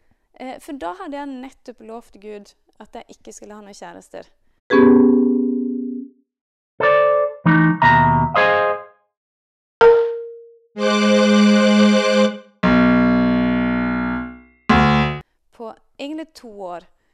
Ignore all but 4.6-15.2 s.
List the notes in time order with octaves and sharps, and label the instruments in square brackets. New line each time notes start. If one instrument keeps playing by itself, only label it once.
[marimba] B3 C#4 G4 G#4 B4
[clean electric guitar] A4 C5 D5
E3 A3 D#4
D#2 B2 E5 A#5
G#4 C5 D#5 F5
[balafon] A#4
[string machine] G#3 C5 D6 F#6
[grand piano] B1
D2